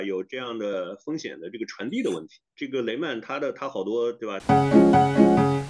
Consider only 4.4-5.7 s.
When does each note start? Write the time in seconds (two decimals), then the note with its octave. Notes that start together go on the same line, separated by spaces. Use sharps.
4.49 C#3 F#5
4.71 F3 G#3 C#4
4.93 C#3 F#5
5.15 F3 G#3 C#4
5.37 C#3